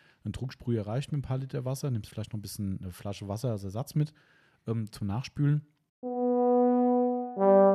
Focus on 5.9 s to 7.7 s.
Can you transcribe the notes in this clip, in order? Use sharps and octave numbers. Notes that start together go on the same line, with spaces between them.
B3
G3